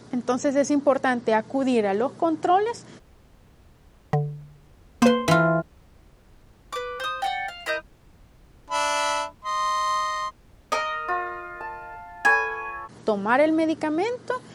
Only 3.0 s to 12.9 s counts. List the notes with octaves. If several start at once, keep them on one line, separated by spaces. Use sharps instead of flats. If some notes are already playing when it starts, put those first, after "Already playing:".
D3
A#3 B4 C5 C6
E3 F4
B4 D6
C5 D#6
D5 F#5 G5
F5
E4 A#4 D#5 G6
D4 E5 B5
D#5 C6
A#4 D#5
F4
A5
A4 B4 C#5 G#5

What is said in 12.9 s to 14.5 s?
tomar el medicamento